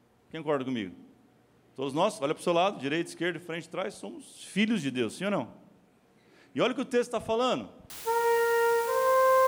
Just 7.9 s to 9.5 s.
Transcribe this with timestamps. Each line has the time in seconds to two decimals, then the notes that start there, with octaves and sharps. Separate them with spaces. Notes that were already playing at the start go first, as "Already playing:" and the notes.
8.07 A#4
8.89 C5